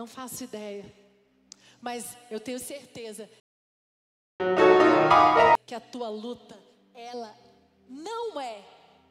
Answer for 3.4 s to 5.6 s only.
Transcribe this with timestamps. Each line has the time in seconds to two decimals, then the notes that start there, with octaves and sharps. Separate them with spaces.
4.40 F#3
4.57 D#4 F#4 A4 C#5
4.80 D#4 F4
4.93 D#3
5.10 F5 F#5 G#5 B5 D6 D#6
5.36 A#4 D#5 E5 A#5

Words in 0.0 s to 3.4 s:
faço ideia. Mas eu tenho certeza